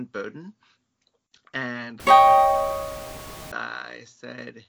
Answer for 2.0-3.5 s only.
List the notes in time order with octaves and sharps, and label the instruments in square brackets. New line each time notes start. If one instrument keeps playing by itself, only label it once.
[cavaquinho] C#5 D#5 G5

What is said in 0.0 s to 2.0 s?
Boden, and